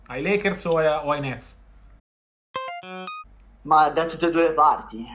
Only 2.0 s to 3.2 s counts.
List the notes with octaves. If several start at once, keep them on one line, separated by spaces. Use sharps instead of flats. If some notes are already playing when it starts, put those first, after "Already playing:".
C5
F5
F#3
D#6